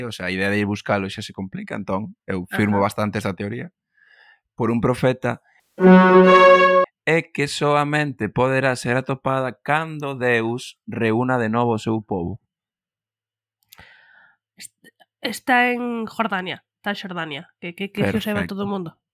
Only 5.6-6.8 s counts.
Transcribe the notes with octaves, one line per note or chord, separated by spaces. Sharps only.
F#3
C#5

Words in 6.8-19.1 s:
é que soamente poderá ser atopada cando Deus reúna de novo o seu povo. Está en Jordania, está en Jordania, que que que se saiba todo o mundo.